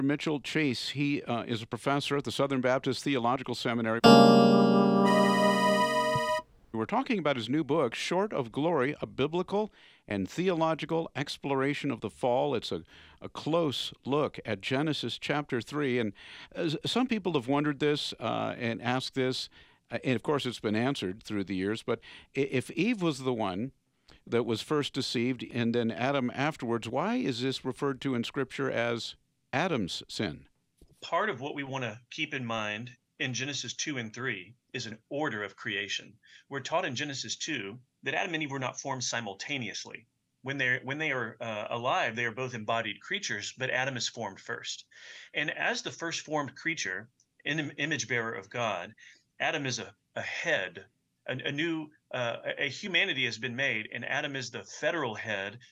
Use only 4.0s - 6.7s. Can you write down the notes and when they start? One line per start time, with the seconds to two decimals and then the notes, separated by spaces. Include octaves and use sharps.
4.04 C#3 G3 G#3 A#3 D4
5.05 D#5 B5